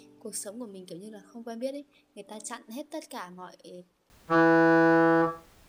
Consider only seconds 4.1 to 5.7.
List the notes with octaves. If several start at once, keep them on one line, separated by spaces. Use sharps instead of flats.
E3